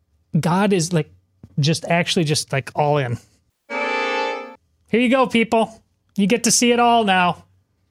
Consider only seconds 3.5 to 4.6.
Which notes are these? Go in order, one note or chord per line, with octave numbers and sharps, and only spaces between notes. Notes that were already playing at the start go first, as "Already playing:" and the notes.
A#3 C4 D4 G#4 A4